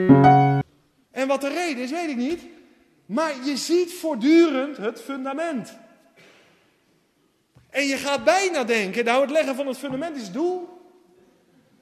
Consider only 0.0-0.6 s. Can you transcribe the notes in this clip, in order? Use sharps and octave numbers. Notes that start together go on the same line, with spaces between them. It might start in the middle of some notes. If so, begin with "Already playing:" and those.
Already playing: F#3
C#3
F#5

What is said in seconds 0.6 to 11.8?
En wat de reden is, weet ik niet. Maar je ziet voortdurend het fundament. En je gaat bijna denken, nou het leggen van het fundament is doel.